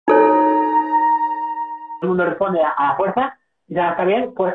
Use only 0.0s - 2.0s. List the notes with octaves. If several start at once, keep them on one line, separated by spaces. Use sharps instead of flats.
D#4 A4 C#5 A#5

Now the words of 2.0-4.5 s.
el mundo responde a, la fuerza, y ya está bien, pues